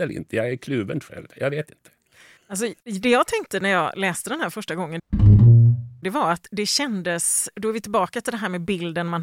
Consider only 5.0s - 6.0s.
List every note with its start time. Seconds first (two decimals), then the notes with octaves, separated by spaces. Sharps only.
5.13 F#3
5.19 G#2
5.26 G#3
5.32 C#3
5.39 A#2